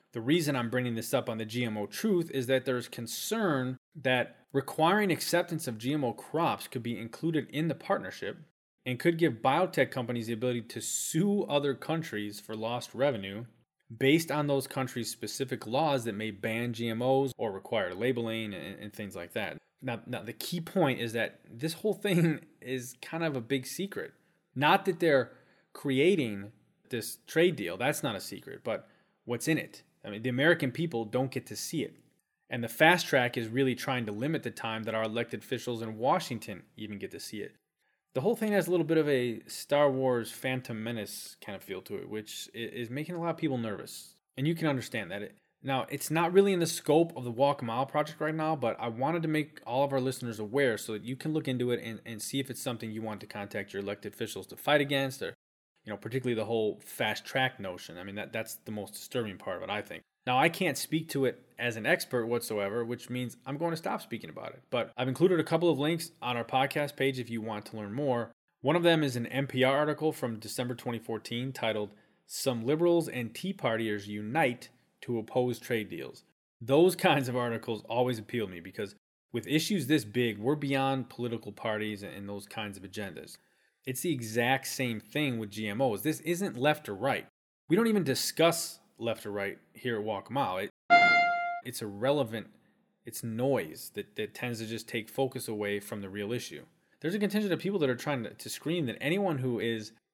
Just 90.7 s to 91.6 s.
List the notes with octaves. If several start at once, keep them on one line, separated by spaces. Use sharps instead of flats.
F5